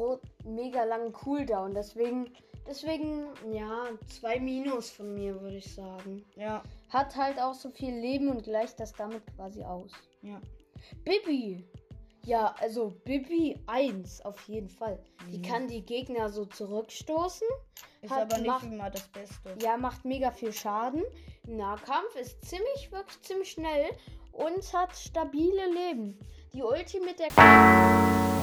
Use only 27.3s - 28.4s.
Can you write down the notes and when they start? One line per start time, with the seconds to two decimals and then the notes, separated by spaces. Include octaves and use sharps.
27.38 F#2 F#3 A3 E4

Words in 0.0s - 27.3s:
mega langen Cooldown. Deswegen, deswegen, ja, zwei Minus von mir, würde ich sagen. Ja, Hat halt auch so viel Leben und gleicht das damit quasi aus. ja. Bibi. Ja, also Bibi 1 auf jeden Fall. Die Mhm. kann die Gegner so zurückstoßen. Ist Hat- aber nicht macht- immer das Beste. Ja, macht mega viel Schaden. Nahkampf ist ziemlich, wirklich ziemlich schnell und hat stabile Leben. Die Ulti mit der